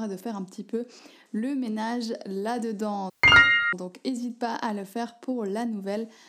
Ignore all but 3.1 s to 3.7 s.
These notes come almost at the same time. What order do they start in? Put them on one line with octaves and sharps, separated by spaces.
C7 F7 F6 A#6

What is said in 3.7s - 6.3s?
Donc n'hésite pas à le faire pour la nouvelle